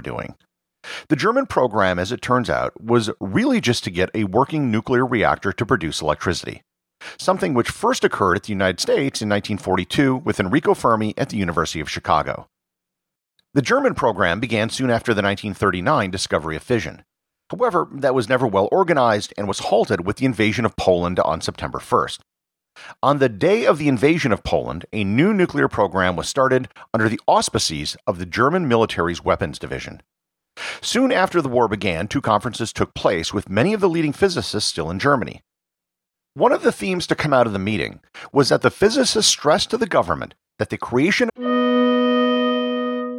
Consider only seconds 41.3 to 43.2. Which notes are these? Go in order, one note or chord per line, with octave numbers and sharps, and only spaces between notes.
B3 D#5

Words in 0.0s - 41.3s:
doing. The German program, as it turns out, was really just to get a working nuclear reactor to produce electricity, something which first occurred at the United States in 1942 with Enrico Fermi at the University of Chicago. The German program began soon after the 1939 discovery of fission. However, that was never well organized and was halted with the invasion of Poland on September 1st. On the day of the invasion of Poland, a new nuclear program was started under the auspices of the German military's weapons division. Soon after the war began, two conferences took place with many of the leading physicists still in Germany. One of the themes to come out of the meeting was that the physicists stressed to the government that the creation